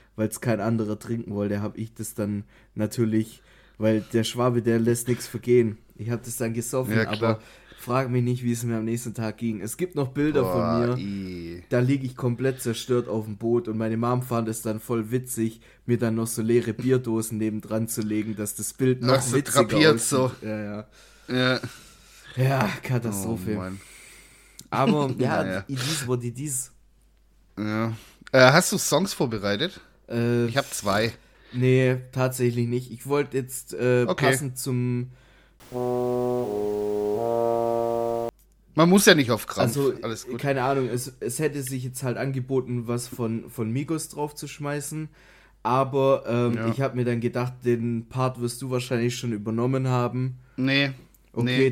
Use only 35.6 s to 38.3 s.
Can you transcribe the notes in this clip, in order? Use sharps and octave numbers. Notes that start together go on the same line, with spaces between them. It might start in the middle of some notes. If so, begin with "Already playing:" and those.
B2
G#2
A#2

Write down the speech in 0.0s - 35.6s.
weil es kein anderer trinken wollte, habe ich das dann natürlich, weil der Schwabe, der lässt nichts vergehen. Ich habe das dann gesoffen, Ja, aber frag mich nicht, wie es mir am nächsten Tag ging. Es gibt noch Bilder von Boah, mir. i. Da liege ich komplett zerstört auf dem Boot und meine Mom fand es dann voll witzig, mir dann noch so leere Bierdosen nebendran zu legen, dass das Bild noch Ach, so witziger drapiert aussieht. so. Ja, ja. Ja. Ja, Oh, Katastrophe. Mann. Aber ja, Naja. what it is. Ja. Äh, hast du Songs vorbereitet? Äh, Ich habe zwei. nee, tatsächlich nicht. Ich wollte jetzt äh, Okay. passend zum